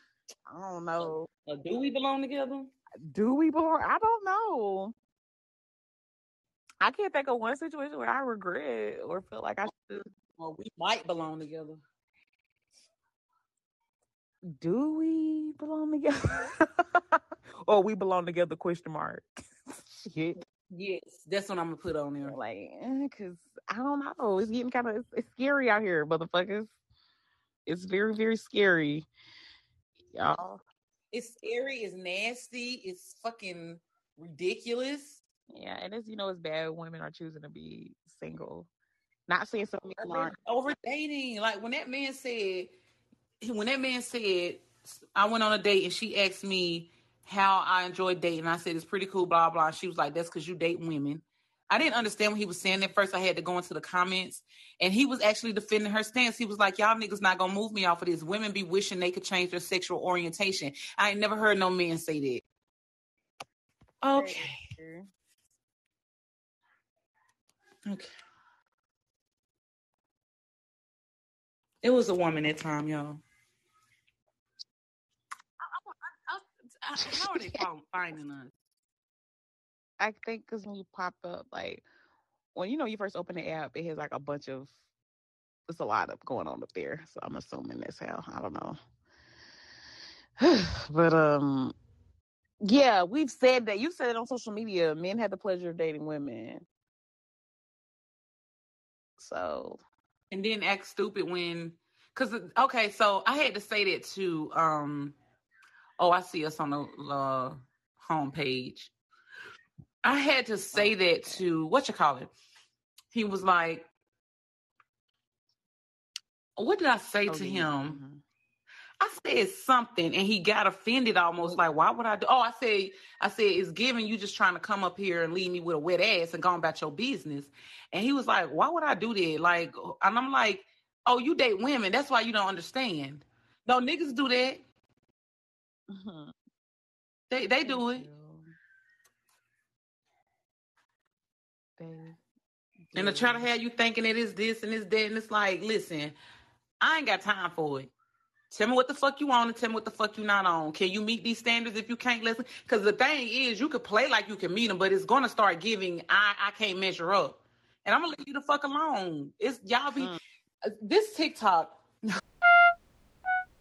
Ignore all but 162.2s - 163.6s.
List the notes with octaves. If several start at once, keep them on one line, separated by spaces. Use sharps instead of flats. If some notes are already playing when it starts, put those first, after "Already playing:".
F5
F#5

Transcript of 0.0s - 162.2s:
don't know. Or do we belong together? Do we belong? I don't know. I can't think of one situation where I regret or feel like I should. Well, we might belong together. Do we belong together? or we belong together? Question mark. Shit. Yes, that's what I'm gonna put on there. Like, eh, because I don't know. It's getting kind of it's, it's scary out here, motherfuckers. It's very very scary, y'all. It's scary. It's nasty. It's fucking ridiculous. Yeah, and it's you know it's bad. Women are choosing to be single. Not saying something over, over dating. Like when that man said, when that man said, I went on a date and she asked me how I enjoy dating. I said it's pretty cool, blah blah. She was like, "That's because you date women." I didn't understand what he was saying at first. I had to go into the comments, and he was actually defending her stance. He was like, "Y'all niggas not gonna move me off of this. Women be wishing they could change their sexual orientation." I ain't never heard no man say that. Okay. Okay. It was a woman that time, y'all. How are they finding us? I think because when you pop up, like when you know you first open the app, it has like a bunch of there's a lot of going on up there. So I'm assuming that's how. I don't know. but um yeah, we've said that. You've said it on social media. Men had the pleasure of dating women. So and then act stupid when because okay, so I had to say that to um oh I see us on the uh, homepage. I had to say that to what you call it. He was like, "What did I say oh, to him?" Mm-hmm. I said something, and he got offended almost. Like, why would I do? Oh, I said, I said, it's giving you just trying to come up here and leave me with a wet ass and going about your business. And he was like, why would I do that? Like, and I'm like, oh, you date women. That's why you don't understand. No, niggas do that. Mm-hmm. They they do it. and to try to have you thinking it is this and it's that, and it's like, listen, I ain't got time for it. Tell me what the fuck you on and tell me what the fuck you not on. Can you meet these standards if you can't listen? Because the thing is, you could play like you can meet them, but it's gonna start giving. I I can't measure up, and I'm gonna leave you the fuck alone. It's y'all be hmm. this TikTok.